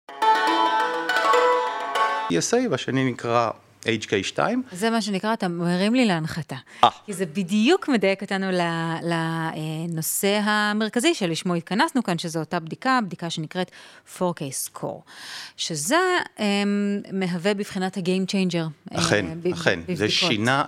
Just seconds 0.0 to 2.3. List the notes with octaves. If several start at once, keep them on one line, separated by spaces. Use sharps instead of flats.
C#3
A3 A4
A3 F#4
C#3 E4 A4
A3
E3
E3
A3 F#5
E5
A3 C#5
E3 B4 E5
A3
C#3
C#3
A3 C#5 F#5
A3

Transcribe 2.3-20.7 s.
PSA והשני נקרא HK2. זה מה שנקרא, אתה מרים לי להנחתה. אה. כי זה בדיוק מדייק אותנו לנושא המרכזי שלשמו התכנסנו כאן, שזו אותה בדיקה, בדיקה שנקראת 4K score, שזה אה, מהווה בבחינת ה-game changer. אכן, אה, ב- אכן. זה בבדיקות. שינה,